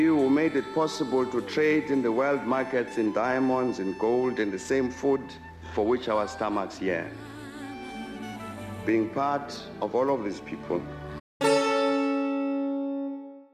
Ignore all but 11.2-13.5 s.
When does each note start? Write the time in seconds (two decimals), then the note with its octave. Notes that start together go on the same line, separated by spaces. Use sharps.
11.41 C#4 A4